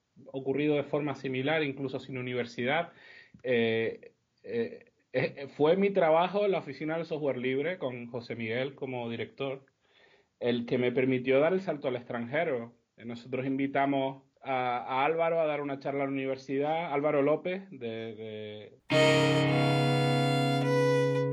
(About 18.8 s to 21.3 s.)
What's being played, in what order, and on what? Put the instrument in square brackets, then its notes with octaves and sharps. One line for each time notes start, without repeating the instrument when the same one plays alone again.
[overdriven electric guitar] C#3 D#4 [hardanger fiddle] A#4 D#5
[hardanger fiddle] B3 F5
B4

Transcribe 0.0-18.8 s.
ocurrido de forma similar, incluso sin universidad, eh, eh, eh, fue mi trabajo en la oficina del software libre con José Miguel como director el que me permitió dar el salto al extranjero. Nosotros invitamos a, Álvaro a dar una charla a la universidad, Álvaro López, de, de,